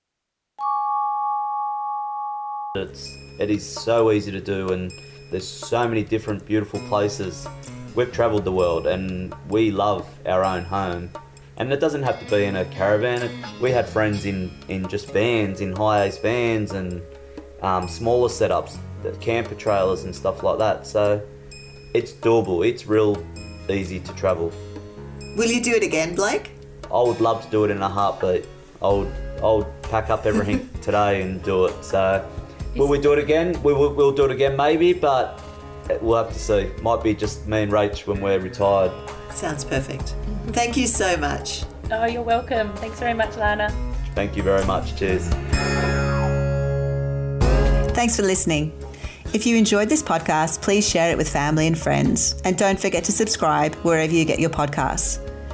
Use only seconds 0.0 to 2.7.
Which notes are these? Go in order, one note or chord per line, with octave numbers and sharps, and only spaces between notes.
G#5 C#6 D6